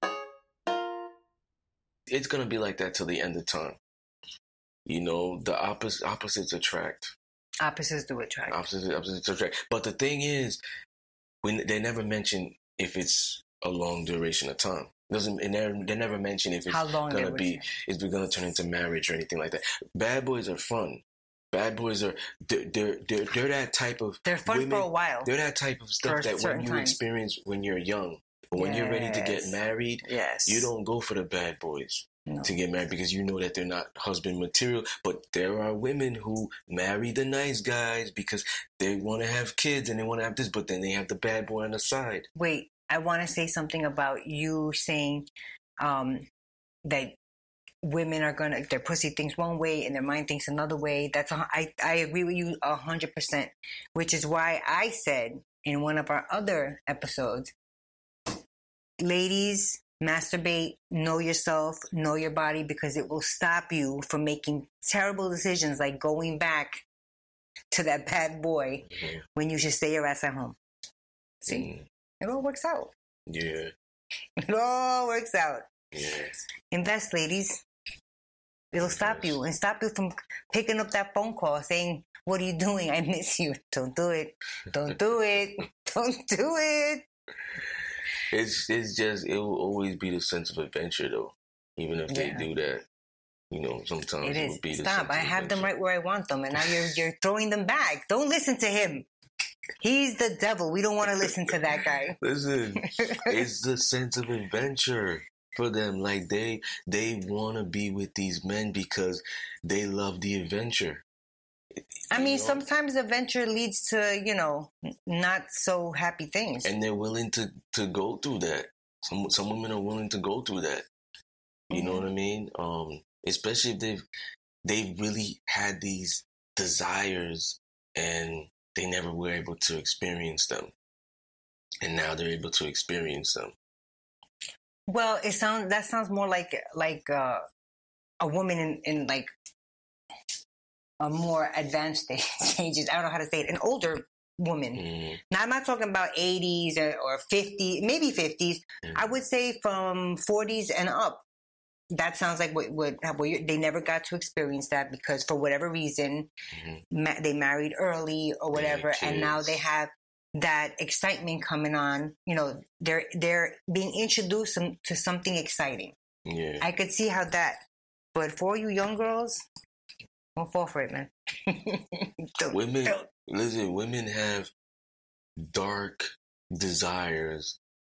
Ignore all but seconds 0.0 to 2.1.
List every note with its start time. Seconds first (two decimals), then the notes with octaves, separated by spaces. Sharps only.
0.03 G#4 C#5
0.67 F4 A#4